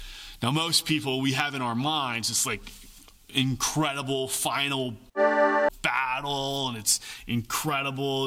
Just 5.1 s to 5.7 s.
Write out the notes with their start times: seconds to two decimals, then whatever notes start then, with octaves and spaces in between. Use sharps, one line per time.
5.16 A3 D4 G4 D5